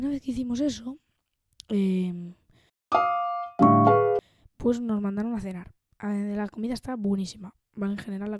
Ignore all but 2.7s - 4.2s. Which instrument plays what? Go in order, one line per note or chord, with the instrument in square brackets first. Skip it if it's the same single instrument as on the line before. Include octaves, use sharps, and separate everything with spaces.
[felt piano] F5 D#6 [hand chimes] D6
[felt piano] A2 D3 G3 [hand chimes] F5 C#6
[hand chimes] G#4 [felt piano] B4 F5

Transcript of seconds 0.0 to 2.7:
una vez que hicimos eso, em,